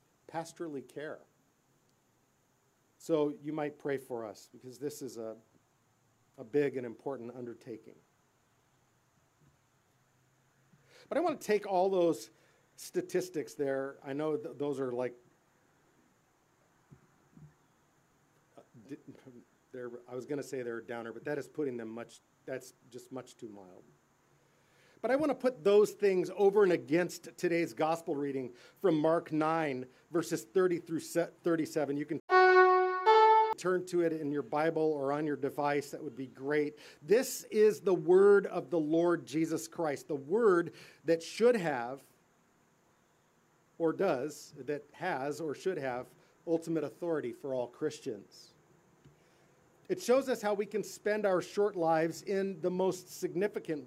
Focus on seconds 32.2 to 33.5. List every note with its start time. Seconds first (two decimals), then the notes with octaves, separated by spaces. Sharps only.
32.30 F#4
33.06 A4